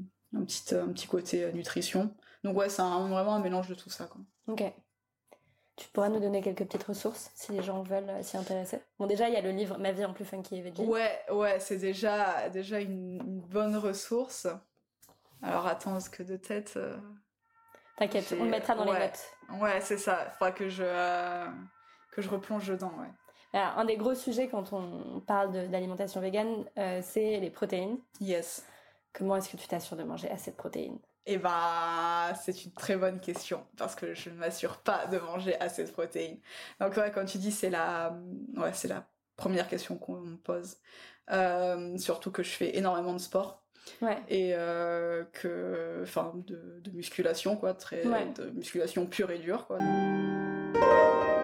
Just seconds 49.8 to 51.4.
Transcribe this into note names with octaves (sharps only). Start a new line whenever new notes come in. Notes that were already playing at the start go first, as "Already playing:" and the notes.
Already playing: D#3 G3 G5
A#4
C5
D#5
D#5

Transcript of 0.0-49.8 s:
un petit un petit côté euh, nutrition donc ouais c'est un- vraiment un mélange de tout ça quoi Ok. Tu pourras nous donner quelques petites ressources si les gens veulent euh, s'y intéresser. Bon, déjà, il y a le livre Ma vie en plus funky et veggie. Ouais, ouais, c'est déjà, déjà une, une bonne ressource. Alors attends, parce que de tête. euh, T'inquiète, on le mettra dans les notes. Ouais, c'est ça. Il faudra que je, euh, que je replonge dedans, ouais. Alors, un des gros sujets quand on parle d'alimentation végane, euh, c'est les protéines. Yes. Comment est-ce que tu t'assures de manger assez de protéines? Eh ben, c'est une très bonne question parce que je ne m'assure pas de manger assez de protéines. Donc ouais, quand tu dis c'est la, ouais, c'est la première question qu'on me pose. Euh, surtout que je fais énormément de sport. Ouais. Et euh, que, enfin, de, de, musculation, quoi, très, de musculation pure et dure, quoi,